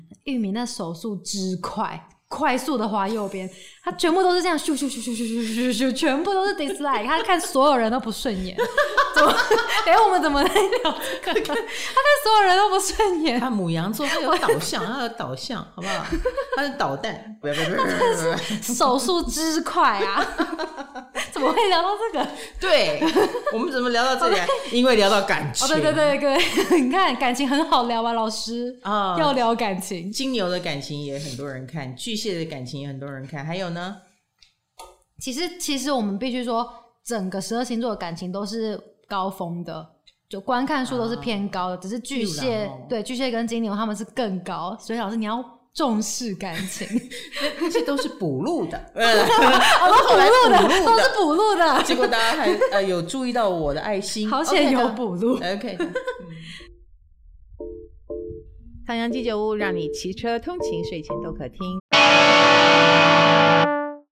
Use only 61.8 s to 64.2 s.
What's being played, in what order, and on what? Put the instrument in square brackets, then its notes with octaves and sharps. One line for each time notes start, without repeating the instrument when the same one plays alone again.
[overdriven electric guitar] E3 C#4 [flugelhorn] D4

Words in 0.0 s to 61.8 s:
玉米那手速之快。快速的滑右边，他全部都是这样咻咻咻咻咻咻咻咻，全部都是 dislike，他看所有人都不顺眼。怎么？哎，我们怎么在聊这个？他看所有人都不顺眼。他母羊座，他有导向，他有导向，好不好？他是导弹，不要不要不要！他是手速之快啊！怎么会聊到这个？对，我们怎么聊到这里？因为聊到感情。哦，对对对对，你看感情很好聊吧，老师啊，要聊感情。金牛的感情也很多人看，巨蟹的感情也很多人看，还有呢？其实，其实我们必须说，整个十二星座的感情都是高峰的，就观看数都是偏高的，只是巨蟹对巨蟹跟金牛他们是更高，所以老师你要重视感情，那些都是补录的，都是补录的，都是补录的。结果大家还呃有注意到我的爱心，好险有补录。OK。唐阳鸡酒屋让你骑车通勤睡前都可听